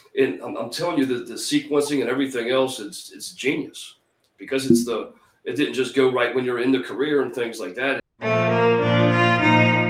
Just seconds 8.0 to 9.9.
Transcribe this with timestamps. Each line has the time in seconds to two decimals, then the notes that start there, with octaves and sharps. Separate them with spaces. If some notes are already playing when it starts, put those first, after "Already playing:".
8.22 A#2 F3 A3
8.51 A#3
8.81 A#2 F3 D4
9.11 F4
9.41 A#2 F3 D#4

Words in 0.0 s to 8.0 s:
I'm, I'm, telling you that the sequencing and everything else, it's it's genius because it's the. It didn't just go right when you're in the career and things like that.